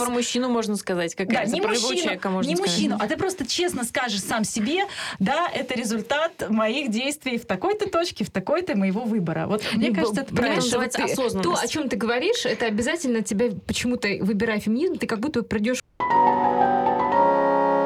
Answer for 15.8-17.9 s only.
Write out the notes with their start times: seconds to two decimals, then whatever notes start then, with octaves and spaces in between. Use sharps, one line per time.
16.00 B5
16.10 G2 D3 F#3 B3 A#5
16.27 A5
16.44 G#5
16.61 G5
16.86 A5
16.99 B5
17.12 F3 G#3 C#4 A#5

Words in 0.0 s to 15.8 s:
Так и про мужчину можно сказать, какая да, не про мужчину, человека можно не сказать. мужчину, а ты просто честно скажешь сам себе, да, это результат моих действий в такой-то точке, в такой-то моего выбора. Вот мне и, кажется, это правильно. называется ты, осознанность. То, о чем ты говоришь, это обязательно тебя почему-то, выбирая феминизм, ты как будто придешь